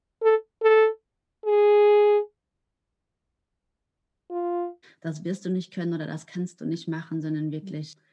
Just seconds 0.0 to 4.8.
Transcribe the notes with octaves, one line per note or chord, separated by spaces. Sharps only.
A4
A4
G#4
F4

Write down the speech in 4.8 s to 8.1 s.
das wirst du nicht können oder das kannst du nicht machen, sondern wirklich